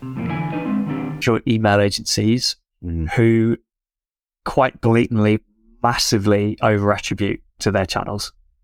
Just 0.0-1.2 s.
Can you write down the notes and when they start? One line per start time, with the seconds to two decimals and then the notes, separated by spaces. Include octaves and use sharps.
0.02 C3
0.16 F2 A2 F3 A3 A#3
0.27 D3 E3 E4 D5 G#5
0.52 D4 D#4 B4 D#5
0.64 G#3 C4 D4
0.86 D#3 B3 C4 D4 G4